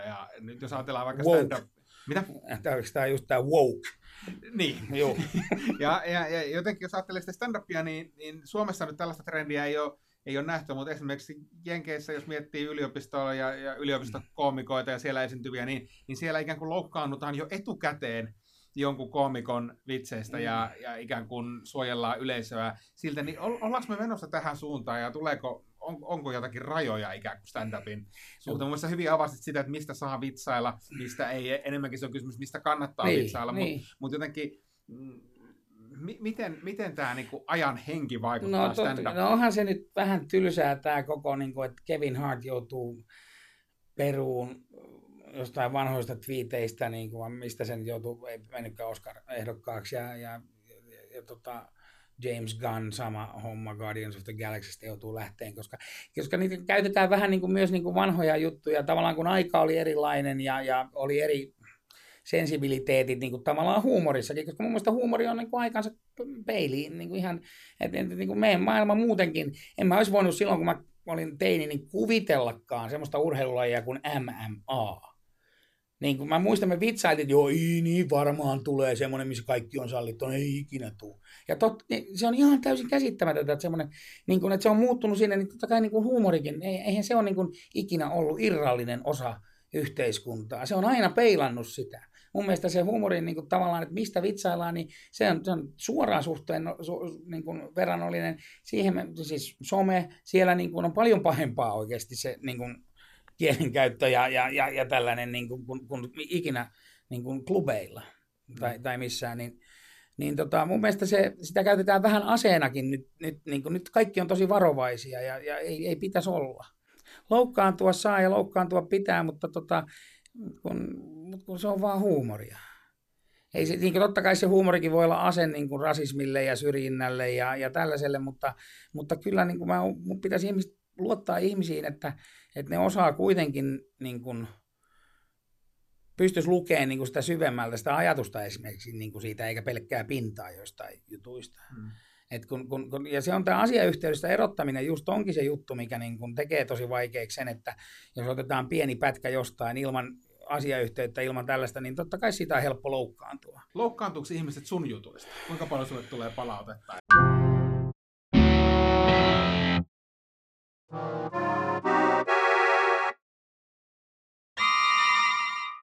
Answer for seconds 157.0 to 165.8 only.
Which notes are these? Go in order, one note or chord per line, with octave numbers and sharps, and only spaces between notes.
G#1 C3 F3 D6 F#6 G6
D2 A2 E3 F#3 A3 C4
F2 E5
A#2 D#3 E3
G#2 C#3 F#3 F4
B2 F#3 C4 D#4 F#4 G4
F#4 G4 A#4 C#5 E5 G#5
B5 C6 D6 D#6 F6 A#6